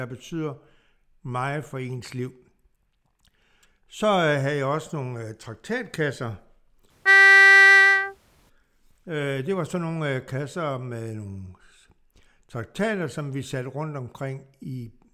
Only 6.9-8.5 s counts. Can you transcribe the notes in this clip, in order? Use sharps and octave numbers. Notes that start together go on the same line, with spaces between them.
G4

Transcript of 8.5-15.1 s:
Øh, det var så nogle øh, kasser med nogle traktater, som vi satte rundt omkring i